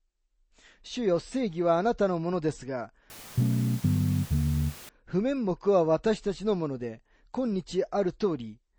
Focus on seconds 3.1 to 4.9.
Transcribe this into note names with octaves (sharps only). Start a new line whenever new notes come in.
B2 F#3 A3 C#4
G2 D3 F#3 B3
D#2 D3 F3 A#3